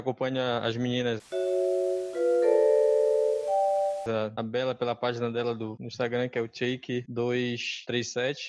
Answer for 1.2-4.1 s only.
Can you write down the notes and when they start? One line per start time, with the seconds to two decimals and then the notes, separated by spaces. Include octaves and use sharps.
1.32 F#4 C#5 E5
2.13 F4 B4 F5
2.42 A4 A#4 C5 D5 A5
3.43 D5 G5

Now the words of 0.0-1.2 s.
acompanho as meninas,